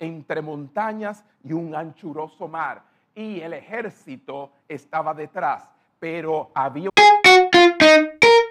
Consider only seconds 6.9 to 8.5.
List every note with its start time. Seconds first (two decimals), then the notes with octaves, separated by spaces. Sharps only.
6.98 G#4
7.26 F#4
7.54 F4
7.81 D#4
8.23 A#4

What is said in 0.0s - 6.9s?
entre montañas y un anchuroso mar y el ejército estaba detrás pero había